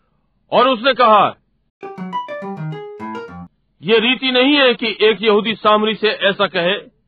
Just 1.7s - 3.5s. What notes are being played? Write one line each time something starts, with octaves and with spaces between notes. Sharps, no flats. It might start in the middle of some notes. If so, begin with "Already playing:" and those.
G4
F#3
B5
D5
G3
D#3
G#4
A2
A#4
F2